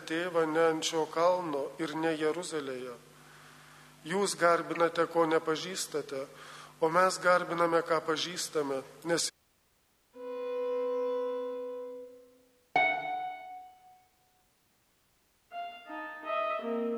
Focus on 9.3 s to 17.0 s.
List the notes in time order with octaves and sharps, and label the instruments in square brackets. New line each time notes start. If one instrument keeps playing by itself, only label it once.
[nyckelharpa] C4 B4
[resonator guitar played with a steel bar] F#5
[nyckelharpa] F5
D#4 A5
D#5 E5
A#3 C4